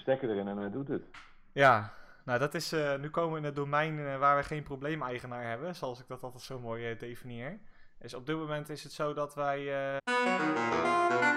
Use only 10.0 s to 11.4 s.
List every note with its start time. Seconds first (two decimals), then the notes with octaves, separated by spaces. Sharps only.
10.07 B3
10.26 F#3
10.39 D#3
10.56 A#2
10.71 E2
10.85 F4
11.10 B2
11.22 D4